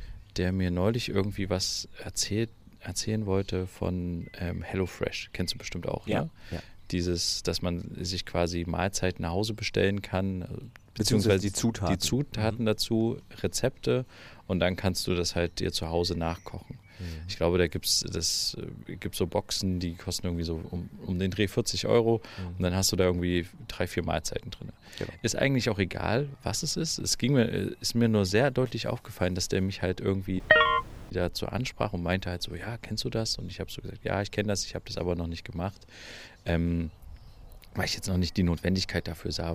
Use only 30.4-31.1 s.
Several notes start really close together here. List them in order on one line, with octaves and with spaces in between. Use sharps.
D#5 A#4 C#6 C6